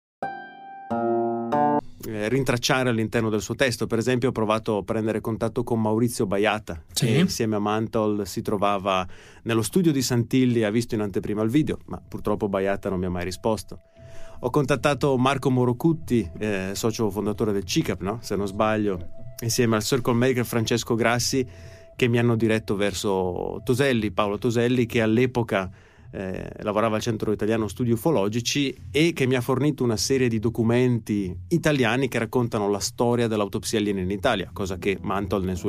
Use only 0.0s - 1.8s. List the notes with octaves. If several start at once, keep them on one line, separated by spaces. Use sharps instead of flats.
G5
A#2
D3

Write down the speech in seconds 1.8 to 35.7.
eh, rintracciare all'interno del suo testo. Per esempio, ho provato a prendere contatto con Maurizio Baiata, sì. che insieme a Mantol si trovava nello studio di Santilli, ha visto in anteprima il video, ma purtroppo Baiata non mi ha mai risposto. Ho contattato Marco Morocutti, eh, socio fondatore del CICAP, no? se non sbaglio, insieme al circle maker Francesco Grassi, che mi hanno diretto verso Toselli, Paolo Toselli, che all'epoca eh, lavorava al Centro Italiano Studi Ufologici e che mi ha fornito una serie di documenti italiani che raccontano la storia dell'autopsia aliena in Italia, cosa che Mantol nel suo